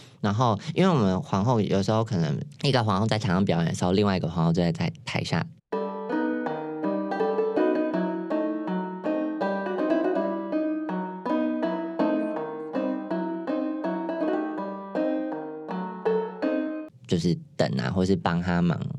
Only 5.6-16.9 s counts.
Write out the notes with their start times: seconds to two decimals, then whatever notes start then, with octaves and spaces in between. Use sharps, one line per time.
5.72 G3 A4
6.09 B3 D#4
6.46 D#3
6.83 G3 D#4
7.11 G4
7.20 G3 A4
7.38 A4
7.56 B3 D#4 F#4
7.75 D#4
7.94 F#3 E4
8.30 A3 D#4
8.67 F#3
9.04 A3 C4 D#4
9.41 G3 G4
9.66 F#4
9.78 C4 D#4
9.90 E4
10.04 F#4
10.15 G3 E4
10.52 D#4
10.89 F#3
11.26 B3 D#4
11.63 F#3 E4
11.99 A3 C4 D#4
12.36 D#3
12.73 G3 C4 D#4
13.11 F#3 E4
13.47 C4 D#4
13.84 F#3 E4
14.09 E4
14.20 A3 D#4
14.28 F#4
14.33 G4
14.58 G3
14.95 C4 D#4
15.32 D#3
15.69 F#3 A3
16.05 F#3 A4
16.42 C4 D#4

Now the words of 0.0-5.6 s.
然后因为我们皇后有时候可能一个皇后在台上表演的时候，另外一个皇后就在在台下